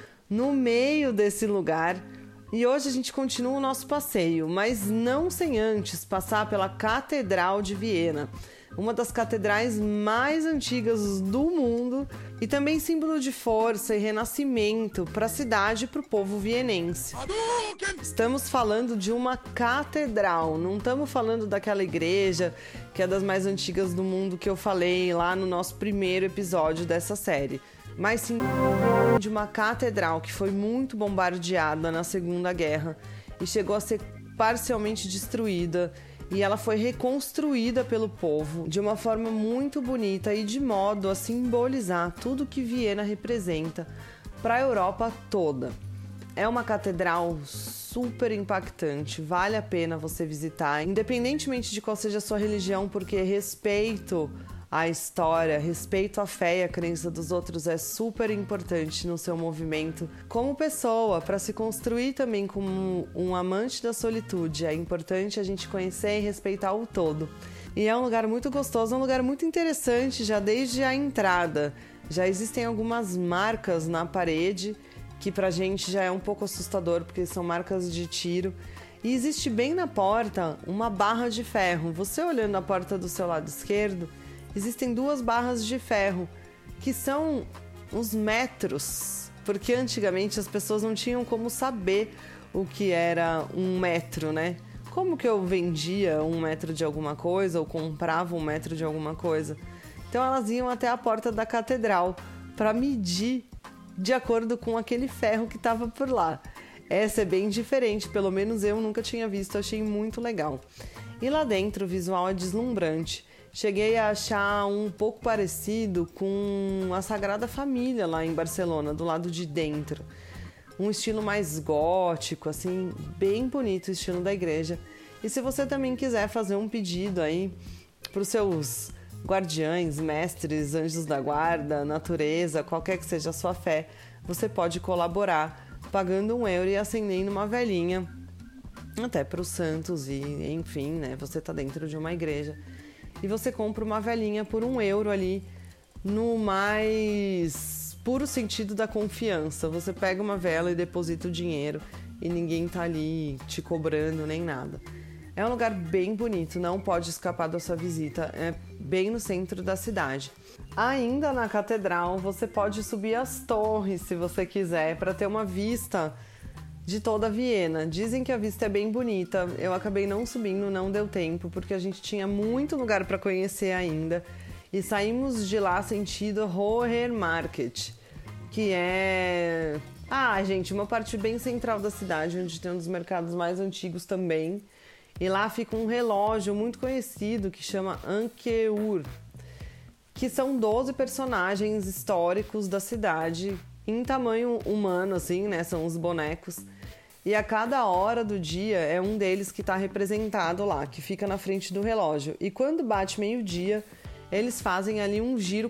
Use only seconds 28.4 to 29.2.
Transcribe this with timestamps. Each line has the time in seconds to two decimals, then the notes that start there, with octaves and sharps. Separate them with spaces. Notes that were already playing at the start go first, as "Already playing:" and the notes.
Already playing: F2 C3 G3 C4 C5
28.80 A#3 A#4